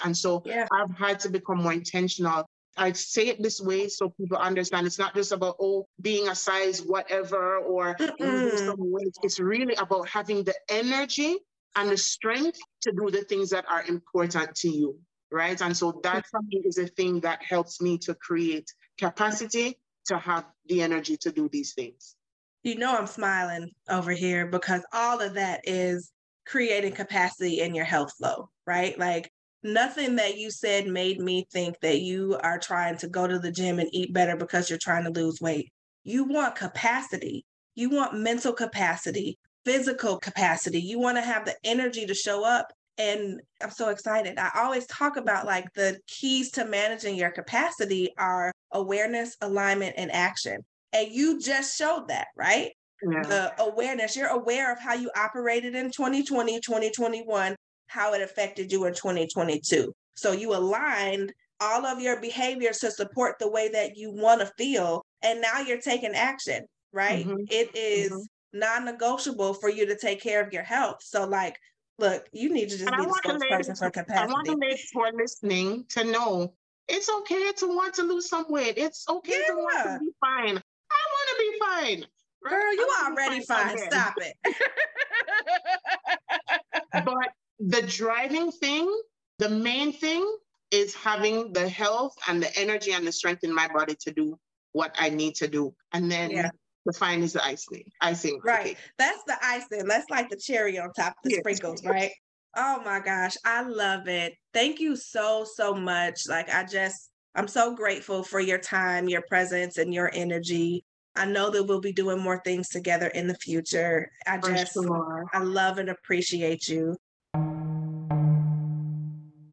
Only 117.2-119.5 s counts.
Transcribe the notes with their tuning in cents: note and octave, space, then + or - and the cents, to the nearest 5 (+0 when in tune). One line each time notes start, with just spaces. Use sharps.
D#3 +15
D#3 -40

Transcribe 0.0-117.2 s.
And so yeah. I've had to become more intentional I say it this way so people understand it's not just about oh being a size whatever or some weight. It's really about having the energy and the strength to do the things that are important to you, right? And so that for me is a thing that helps me to create capacity to have the energy to do these things. You know I'm smiling over here because all of that is creating capacity in your health flow, right? Like nothing that you said made me think that you are trying to go to the gym and eat better because you're trying to lose weight. You want capacity. You want mental capacity, physical capacity. You want to have the energy to show up. And I'm so excited. I always talk about like the keys to managing your capacity are awareness, alignment, and action. And you just showed that, right? Yeah. The awareness, you're aware of how you operated in 2020, 2021, how it affected you in 2022. So you aligned all of your behaviors to support the way that you want to feel and now you're taking action, right? Mm-hmm. It is mm-hmm. non-negotiable for you to take care of your health. So like look, you need to just and be the spokesperson for capacity. I want ladies who are listening to know it's okay to want to lose some weight. It's okay yeah. to want to be fine. I want to be fine. Girl, you already fine. fine. Stop it. but the driving thing, the main thing is having the health and the energy and the strength in my body to do what I need to do. And then yeah. the fine is the icing. Icing. Right. That's the icing. That's like the cherry on top, the yes. sprinkles, right? Oh my gosh. I love it. Thank you so, so much. Like I just I'm so grateful for your time, your presence, and your energy. I know that we'll be doing more things together in the future. I just, sure. I love and appreciate you.